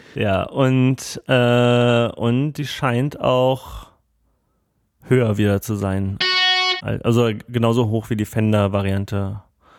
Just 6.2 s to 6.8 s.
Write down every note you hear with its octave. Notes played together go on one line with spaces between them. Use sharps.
F#4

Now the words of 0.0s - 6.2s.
Ja, und, äh, und die scheint auch höher wieder zu sein.